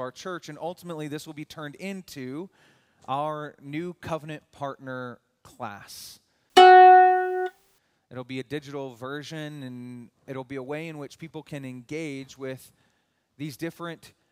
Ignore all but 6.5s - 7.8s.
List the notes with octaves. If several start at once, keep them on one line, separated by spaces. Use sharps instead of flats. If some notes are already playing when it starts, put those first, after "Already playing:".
F#4